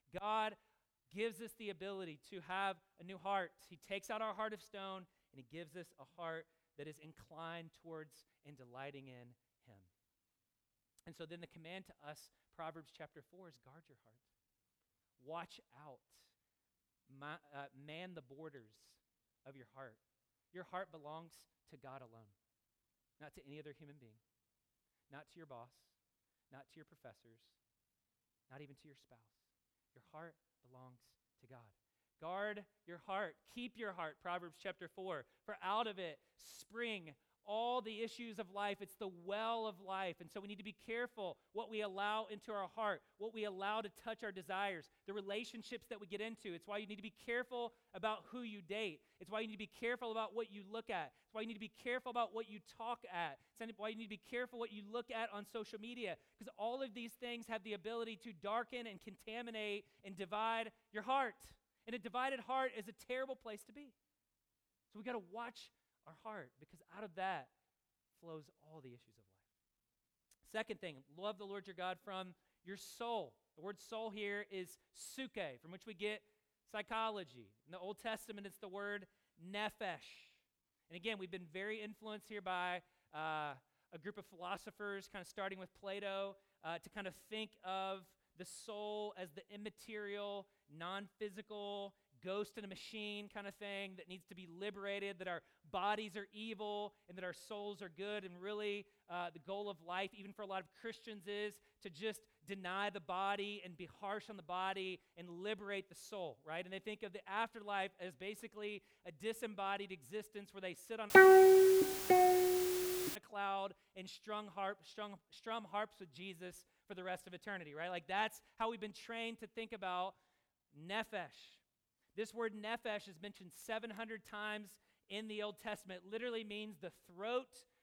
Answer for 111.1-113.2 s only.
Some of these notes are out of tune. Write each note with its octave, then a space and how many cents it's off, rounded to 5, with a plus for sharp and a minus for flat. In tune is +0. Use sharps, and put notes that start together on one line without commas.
F#4 +45
F#4 -25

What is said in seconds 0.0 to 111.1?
God gives us the ability to have a new heart. He takes out our heart of stone and He gives us a heart that is inclined towards and delighting in Him. And so then the command to us, Proverbs chapter 4, is guard your heart. Watch out. Ma- uh, man the borders of your heart. Your heart belongs to God alone, not to any other human being, not to your boss, not to your professors, not even to your spouse. Your heart belongs to God. Guard your heart. Keep your heart, Proverbs chapter 4. For out of it spring all the issues of life. It's the well of life. And so we need to be careful what we allow into our heart, what we allow to touch our desires, the relationships that we get into. It's why you need to be careful about who you date. It's why you need to be careful about what you look at. It's why you need to be careful about what you talk at. It's why you need to be careful what you look at on social media. Because all of these things have the ability to darken and contaminate and divide your heart. And a divided heart is a terrible place to be. So we got to watch our heart, because out of that flows all the issues of life. Second thing, love the Lord your God from your soul. The word soul here is suke, from which we get psychology. In the Old Testament, it's the word nephesh. And again, we've been very influenced here by uh, a group of philosophers, kind of starting with Plato, uh, to kind of think of the soul as the immaterial, non physical, ghost in a machine kind of thing that needs to be liberated, that our bodies are evil and that our souls are good. And really, uh, the goal of life, even for a lot of Christians, is to just deny the body and be harsh on the body and liberate the soul, right? And they think of the afterlife as basically a disembodied existence where they sit on